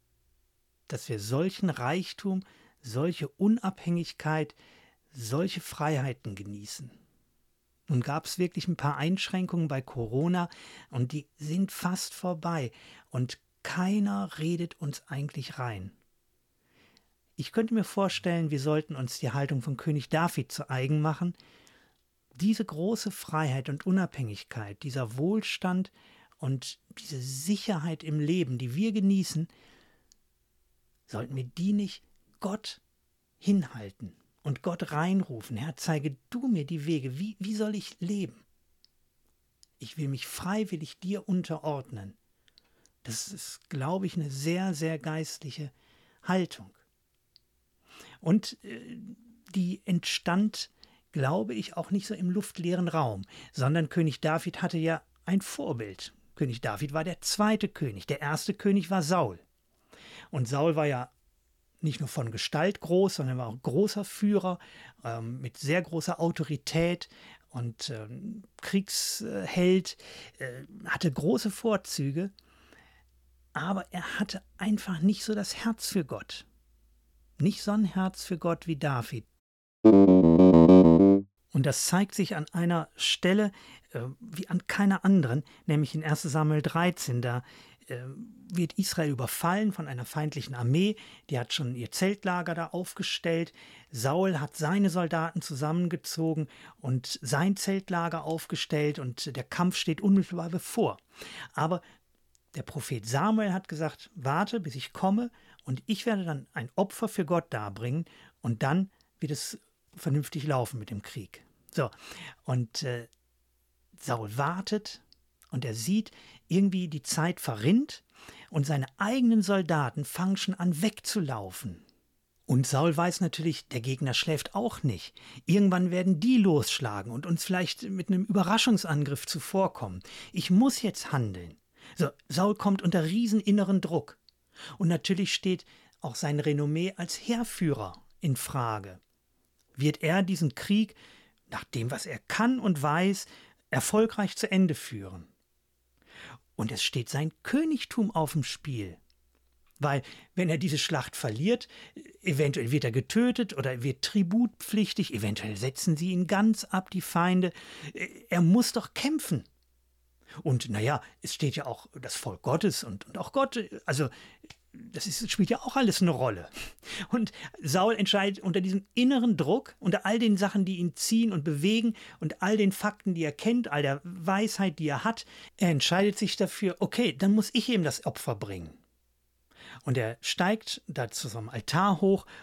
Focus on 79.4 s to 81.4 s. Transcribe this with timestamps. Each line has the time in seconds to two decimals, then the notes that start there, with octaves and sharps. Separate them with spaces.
79.85 A2
79.92 G2
80.07 F#2
80.22 E2
80.38 F#2
80.52 E2
80.68 F#2
80.83 E2
80.98 G2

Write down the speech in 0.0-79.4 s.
dass wir solchen Reichtum, solche Unabhängigkeit, solche Freiheiten genießen. Nun gab es wirklich ein paar Einschränkungen bei Corona und die sind fast vorbei. Und keiner redet uns eigentlich rein. Ich könnte mir vorstellen, wir sollten uns die Haltung von König David zu eigen machen. Diese große Freiheit und Unabhängigkeit, dieser Wohlstand und diese Sicherheit im Leben, die wir genießen, sollten wir die nicht Gott hinhalten und Gott reinrufen. Herr, zeige du mir die Wege. Wie, wie soll ich leben? Ich will mich freiwillig dir unterordnen. Das ist, glaube ich, eine sehr, sehr geistliche Haltung. Und äh, die entstand, glaube ich, auch nicht so im luftleeren Raum, sondern König David hatte ja ein Vorbild. König David war der zweite König. Der erste König war Saul. Und Saul war ja nicht nur von Gestalt groß, sondern war auch großer Führer ähm, mit sehr großer Autorität und ähm, Kriegsheld, äh, hatte große Vorzüge aber er hatte einfach nicht so das Herz für Gott. Nicht so ein Herz für Gott wie David.